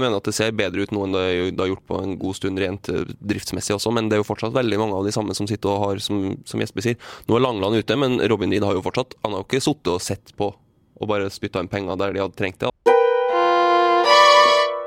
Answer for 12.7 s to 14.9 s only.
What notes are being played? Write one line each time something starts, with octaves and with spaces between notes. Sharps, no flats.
A#4 B4 G5
F4
D5 B5 C#6
E5